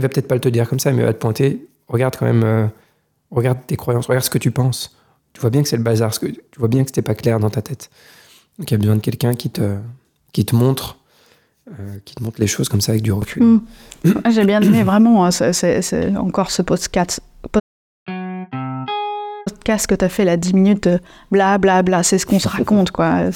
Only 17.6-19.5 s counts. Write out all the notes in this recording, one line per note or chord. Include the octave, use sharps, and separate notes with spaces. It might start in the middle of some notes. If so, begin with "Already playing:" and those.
F#3
C3
G#4